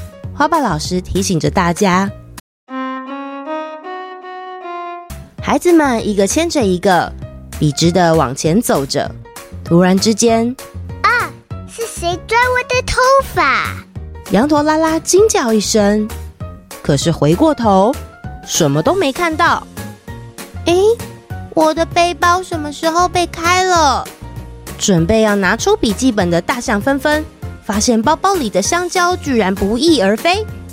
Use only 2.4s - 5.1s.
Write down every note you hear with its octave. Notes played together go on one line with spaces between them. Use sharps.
C4
C#4
D#4
F#4
F#4
F4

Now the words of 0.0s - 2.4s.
花爸老师提醒着大家，